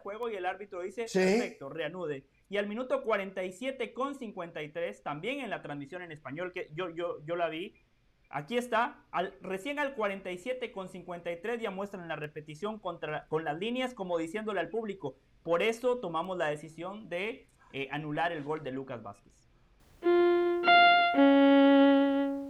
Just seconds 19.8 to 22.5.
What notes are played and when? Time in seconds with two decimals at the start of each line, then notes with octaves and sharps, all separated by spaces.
20.04 F4
20.65 F5
21.16 C#4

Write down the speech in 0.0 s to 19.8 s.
juego y el árbitro dice, Sí. perfecto, reanude. Y al minuto 47 con 53, también en la transmisión en español, que yo, yo, yo la vi, Aquí está, al- recién al 47 con 53 ya muestran la repetición contra, con las líneas como diciéndole al público. Por eso tomamos la decisión de eh, anular el gol de Lucas Vázquez.